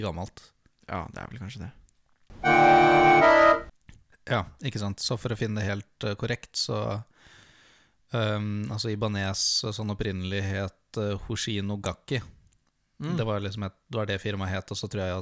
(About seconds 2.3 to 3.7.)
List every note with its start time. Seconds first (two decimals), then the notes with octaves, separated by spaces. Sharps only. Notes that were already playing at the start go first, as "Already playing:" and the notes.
2.44 A#2 D3 D#3 A#3 F#5 G5
3.21 D4 E4 A#4 D#5 E5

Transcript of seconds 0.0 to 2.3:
gammelt. Ja, det er vel kanskje det.